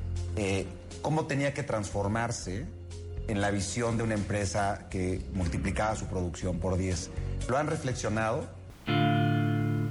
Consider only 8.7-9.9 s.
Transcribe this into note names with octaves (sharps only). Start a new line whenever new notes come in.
A2 D3 F4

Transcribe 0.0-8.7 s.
eh, cómo tenía que transformarse en la visión de una empresa que multiplicaba su producción por 10? ¿Lo han reflexionado?